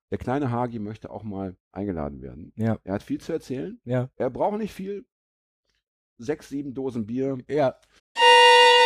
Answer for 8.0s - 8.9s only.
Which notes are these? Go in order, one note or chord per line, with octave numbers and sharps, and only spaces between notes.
B4 A#5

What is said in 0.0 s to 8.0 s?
Der kleine Hagi möchte auch mal eingeladen werden. Ja. Er hat viel zu erzählen. Ja. Er braucht nicht viel. Sechs, sieben Dosen Bier, Ja,